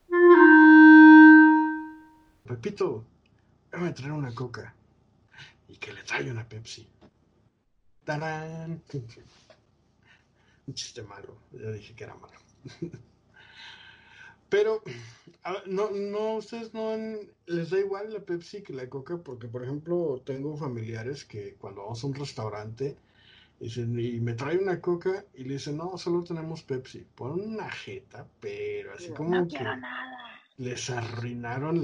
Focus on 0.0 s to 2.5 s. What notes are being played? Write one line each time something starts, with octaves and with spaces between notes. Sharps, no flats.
F4
F4
D#4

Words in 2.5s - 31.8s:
Pepito, déjame traer una coca. Y que le trae una Pepsi. ¡Tarán! Un chiste malo, ya dije que era malo. Pero, no, no, ustedes no les da igual la Pepsi que la Coca, porque por ejemplo tengo familiares que cuando vamos a un restaurante dicen, y me trae una Coca y le dicen, no, solo tenemos Pepsi. Ponen una jeta, pero así como no que quiero nada. les arruinaron